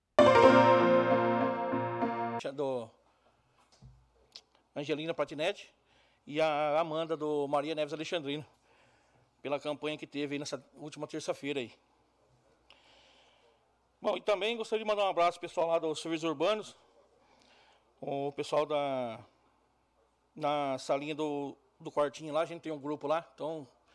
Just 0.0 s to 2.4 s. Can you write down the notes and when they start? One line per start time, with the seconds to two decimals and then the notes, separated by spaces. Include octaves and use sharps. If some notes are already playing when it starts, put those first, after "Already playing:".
0.19 A#2 D5
0.26 C5
0.35 A#4
0.42 C4 C5
0.50 A#2
0.80 F3
1.11 A#3
1.41 A#3
1.72 A#2
2.02 A#3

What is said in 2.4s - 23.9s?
do Angelina Patinete, e a Amanda, do Maria Neves Alexandrino, pela campanha que teve nessa última terça-feira aí. Bom, e também gostaria de mandar um abraço pessoal lá dos serviços urbanos, o pessoal da na salinha do, do quartinho lá, a gente tem um grupo lá, então